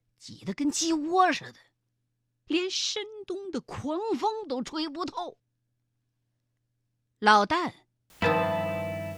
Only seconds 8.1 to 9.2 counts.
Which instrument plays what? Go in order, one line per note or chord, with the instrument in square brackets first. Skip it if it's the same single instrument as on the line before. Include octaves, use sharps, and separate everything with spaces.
[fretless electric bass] G2 D#3 [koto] F3 B3 C4 [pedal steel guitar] E4 E5 A5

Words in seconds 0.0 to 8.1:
挤得跟鸡窝似的，连深冬的狂风都吹不透。老旦